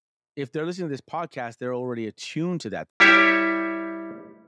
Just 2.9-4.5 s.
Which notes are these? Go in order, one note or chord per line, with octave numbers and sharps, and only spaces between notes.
G3 E4 G4 C#5 E5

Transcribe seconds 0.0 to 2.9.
if they're listening to this podcast, they're already attuned to that.